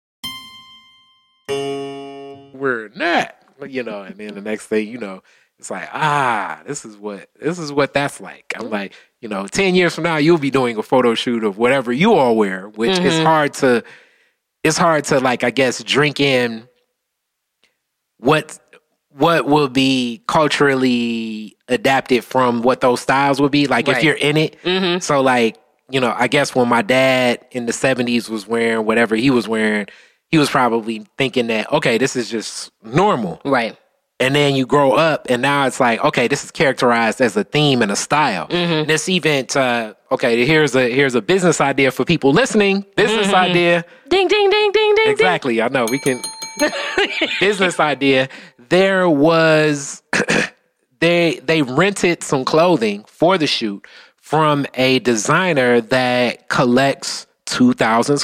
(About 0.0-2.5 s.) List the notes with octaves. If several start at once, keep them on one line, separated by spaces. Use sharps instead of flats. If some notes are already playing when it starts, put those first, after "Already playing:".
C6
C#3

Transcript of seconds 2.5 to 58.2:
wearing that. You know, and then the next thing, you know, it's like, ah, this is what this is what that's like. I'm mm-hmm. like, you know, ten years from now, you'll be doing a photo shoot of whatever you all wear, which is mm-hmm. hard to it's hard to like, I guess, drink in what what will be culturally adapted from what those styles would be. Like Right. if you're in it. Mm-hmm. So like, you know, I guess when my dad in the seventies was wearing whatever he was wearing, he was probably thinking that, okay, this is just normal. Right. And then you grow up and now it's like, okay, this is characterized as a theme and a style. Mm-hmm. This event, uh, okay, here's a here's a business idea for people listening. Business Mm-hmm. idea. Ding ding ding ding ding Exactly. I know we can. business idea. There was they they rented some clothing for the shoot from a designer that collects 2000s